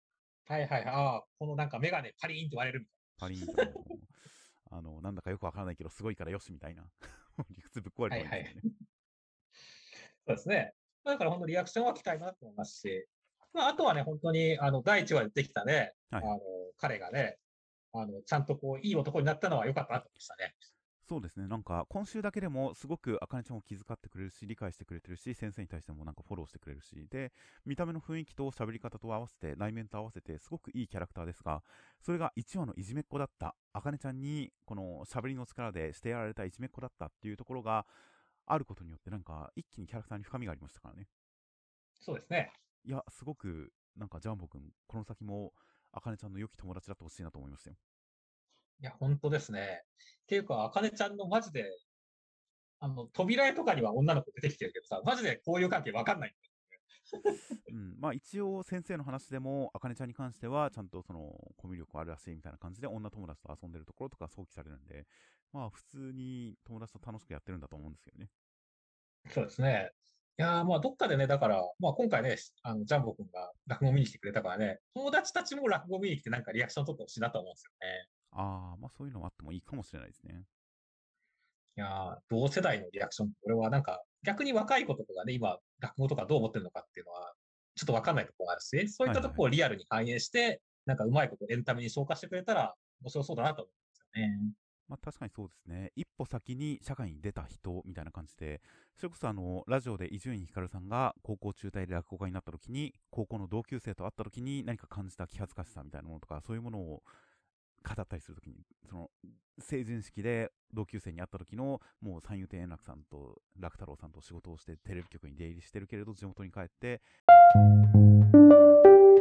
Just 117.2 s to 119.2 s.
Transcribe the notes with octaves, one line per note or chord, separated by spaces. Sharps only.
F5
G#2
G#2
D4
D5
G4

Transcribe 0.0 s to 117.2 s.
はいはい。ああ、このなんかメガネパリーンって割れるみたいな。パリーンと。あの、なんだかよくわからないけど、すごいからよしみたいな。理屈ぶっ壊れる、ね、はいはい。そうですね。だから本当リアクションは期待なと思いますし、まあ、あとはね、本当に、あの、第1話でできたね、はい、あの、彼がね、あの、ちゃんとこう、いい男になったのは良かったなと思いましたね。そうですね。なんか、今週だけでも、すごく、あかねちゃんを気遣ってくれるし、理解してくれてるし、先生に対してもなんかフォローしてくれるし、で、見た目の雰囲気と喋り方と合わせて、内面と合わせて、すごくいいキャラクターですが、それが1話のいじめっ子だった、あかねちゃんに、この喋りの力でしてやられたいじめっ子だったっていうところが、あることによって、なんか、一気にキャラクターに深みがありましたからね。そうですね。いや、すごく、なんか、ジャンボくん、この先も、あかねちゃんの良き友達だってほしいなと思いましたよ。いや、本当ですね。っていうか、あかねちゃんのマジで、あの、扉絵とかには女の子出てきてるけどさ、マジでこういう関係わかんない。うん、まあ一応先生の話でも、あかねちゃんに関しては、ちゃんとその、コミュ力あるらしいみたいな感じで、女友達と遊んでるところとか想起されるんで、まあ普通に友達と楽しくやってるんだと思うんですけどね。そうですね。いやまあどっかでね、だから、まあ今回ね、あの、ジャンボ君が落語見に来てくれたからね、友達たちも落語見に来てなんかリアクション取ってほしいなと思うんですよね。ああ、まあそういうのはあってもいいかもしれないですね。いや同世代のリアクション、これはなんか、逆に若い子とかがね、今、落語とかどう思ってるのかっていうのは、ちょっとわかんないところがあるし、そういったところをリアルに反映して、はいはい、なんかうまいことエンタメに消化してくれたら、面白そうだなと思うんですよね。まあ確かにそうですね。一歩先に社会に出た人みたいな感じで、それこそあの、ラジオで伊集院光さんが高校中退で落語家になった時に、高校の同級生と会った時に何か感じた気恥ずかしさみたいなものとか、そういうものを語ったりするときに、その、成人式で同級生に会った時の、もう三遊亭円楽さんと楽太郎さんと仕事をしてテレビ局に出入りしてるけれど、地元に帰って